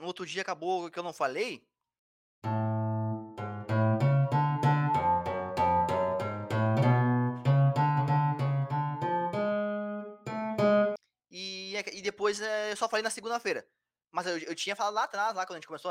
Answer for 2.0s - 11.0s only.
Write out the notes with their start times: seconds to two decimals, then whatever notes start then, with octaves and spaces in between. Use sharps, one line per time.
2.44 A2
3.38 G#2
3.69 A2
4.00 C#3
4.32 D3
4.63 D3
4.94 F2
5.26 F#2
5.57 F2
5.89 F#2
6.20 G#2
6.50 A2
6.77 C#3
6.82 B2
7.45 C#3
7.76 D3
7.97 C#3
8.08 D3
8.39 C#3
8.70 D3
9.02 F3
9.33 G#3
10.26 A3
10.58 G#3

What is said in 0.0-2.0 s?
no outro dia acabou que eu não falei,